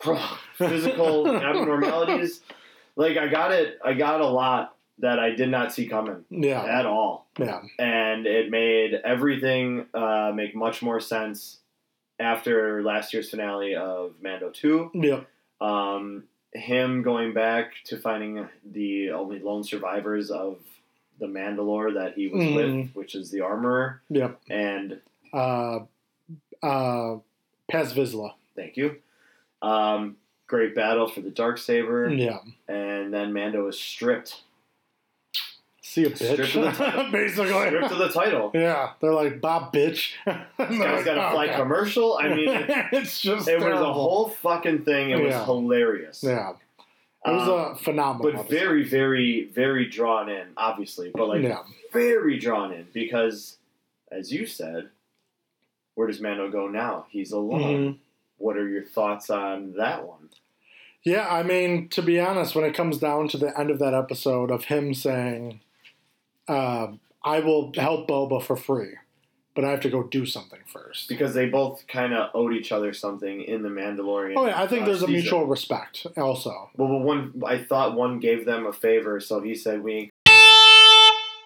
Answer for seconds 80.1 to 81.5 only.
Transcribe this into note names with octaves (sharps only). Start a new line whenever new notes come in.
A4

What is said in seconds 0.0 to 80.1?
physical abnormalities. Like, I got it. I got a lot that I did not see coming Yeah. at all, Yeah. and it made everything uh, make much more sense after last year's finale of Mando Two. Yep. um, him going back to finding the only lone survivors of the Mandalore that he was Mhm. with, which is the armorer, Yep. and Uh, uh, Paz Vizsla. thank you. Um, great battle for the dark saber, Yeah. and then Mando is stripped, See a bitch. Stripped of the. Basically. stripped of the title. Yeah. They're like, Bob, bitch. This guy's got a fly commercial. I mean, it, it's just it was a whole fucking thing. It was hilarious. Yeah. It was Um, a phenomenal. but episode. very, very, very drawn in, obviously. But like yeah. very drawn in because, as you said, where does Mando go now? He's alone. Mhm. What are your thoughts on that one? Yeah, I mean, to be honest, when it comes down to the end of that episode of him saying, uh, I will help Boba for free, but I have to go do something first. Because they both kind of owed each other something in the Mandalorian. Oh, yeah, I think uh, there's a season. mutual respect also. Well, but one I thought one gave them a favor, so he said we ain't